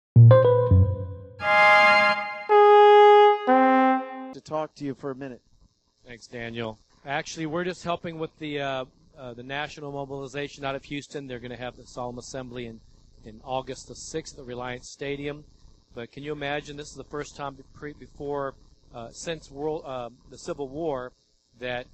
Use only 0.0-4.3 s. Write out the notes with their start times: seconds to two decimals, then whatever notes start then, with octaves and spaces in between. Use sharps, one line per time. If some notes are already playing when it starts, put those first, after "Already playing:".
0.16 A#2
0.31 C5
0.45 B4
0.71 F#2
1.43 D#5 G#5 C6 D6 F6 G#6
2.51 G#4
3.48 C4